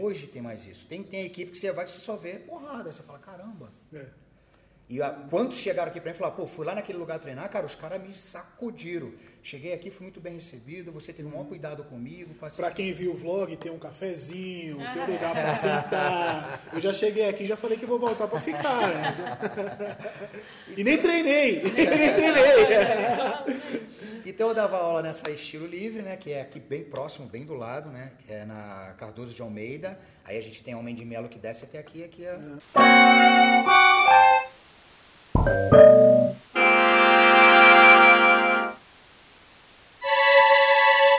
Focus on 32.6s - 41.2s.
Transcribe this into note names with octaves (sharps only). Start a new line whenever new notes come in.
A#3 C4 F#4 C#5 F#5
F#4 G4 F#5 D6
C5 G5 A5
D#1
G2 C#5
B2 G3 A3 A4 D5 D#5
G#3 A#3 C4 F4 G4
C#5 A5 B5 B6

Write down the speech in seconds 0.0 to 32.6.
Hoje tem mais isso. Tem, tem equipe que você vai que você só vê porrada. Aí você fala, caramba. É. E a, quantos chegaram aqui pra mim e falaram, pô, fui lá naquele lugar treinar, cara, os caras me sacudiram. Cheguei aqui, fui muito bem recebido, você teve o maior cuidado comigo. Pra quem viu o vlog, tem um cafezinho, tem um lugar pra sentar. Eu já cheguei aqui e já falei que vou voltar pra ficar, né? E nem treinei! nem treinei! Então eu dava aula nessa estilo livre, né? Que é aqui bem próximo, bem do lado, né? Que é na Cardoso de Almeida. Aí a gente tem Homem de Melo que desce até aqui, aqui é